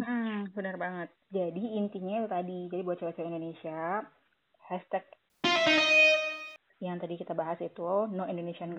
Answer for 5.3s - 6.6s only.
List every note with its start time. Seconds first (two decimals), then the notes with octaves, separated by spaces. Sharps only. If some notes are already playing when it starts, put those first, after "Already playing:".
5.45 F4
5.56 E5
5.67 D#4
5.78 D#5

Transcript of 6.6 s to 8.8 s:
yang tadi kita bahas itu no Indonesian hmm.